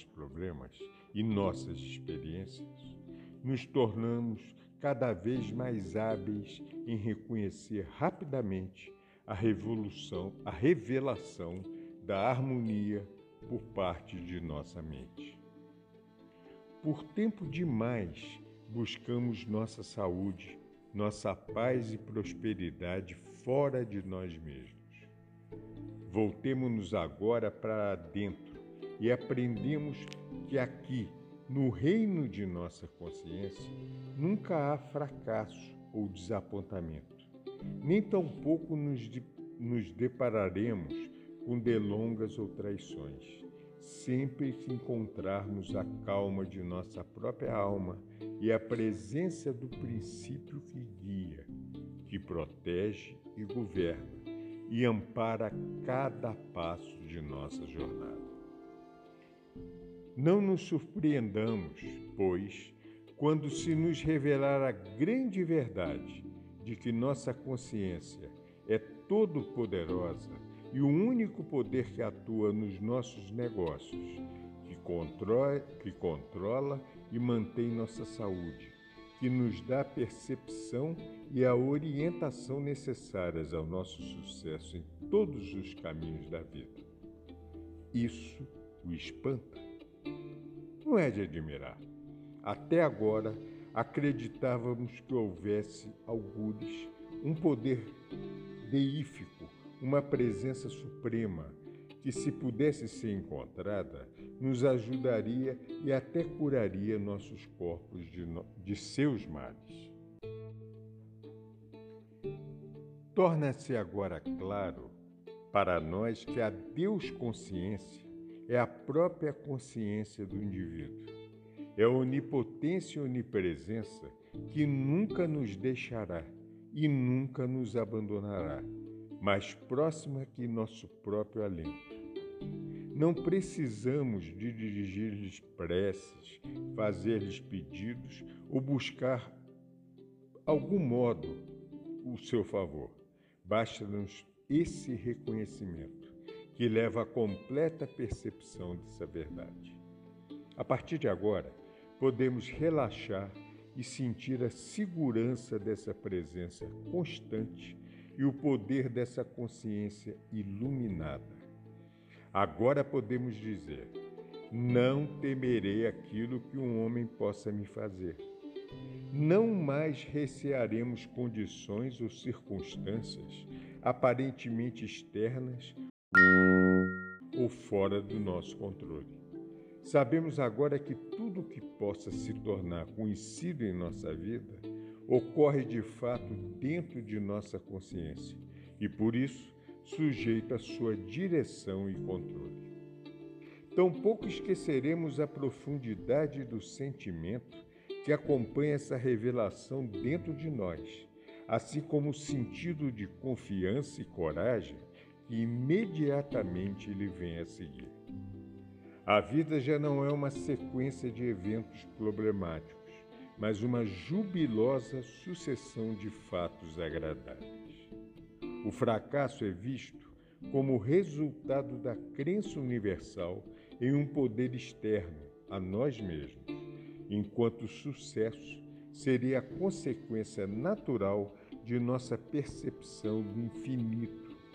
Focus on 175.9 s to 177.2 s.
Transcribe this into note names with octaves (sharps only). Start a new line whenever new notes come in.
F#2 F6 A#6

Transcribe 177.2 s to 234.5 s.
ou fora do nosso controle. Sabemos agora que tudo que possa se tornar conhecido em nossa vida ocorre de fato dentro de nossa consciência e, por isso, sujeito à sua direção e controle. Tampouco esqueceremos a profundidade do sentimento que acompanha essa revelação dentro de nós, assim como o sentido de confiança e coragem que imediatamente lhe vem a seguir. A vida já não é uma sequência de eventos problemáticos, mas uma jubilosa sucessão de fatos agradáveis. O fracasso é visto como resultado da crença universal em um poder externo a nós mesmos, enquanto o sucesso seria a consequência natural de nossa percepção do infinito